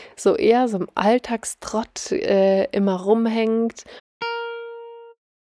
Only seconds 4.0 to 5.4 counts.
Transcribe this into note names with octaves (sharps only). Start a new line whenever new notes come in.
A#4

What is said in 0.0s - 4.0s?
so eher so im Alltagstrott äh, immer rumhängt